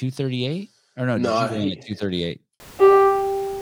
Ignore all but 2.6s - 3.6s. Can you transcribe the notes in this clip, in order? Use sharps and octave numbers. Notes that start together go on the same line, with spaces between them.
G4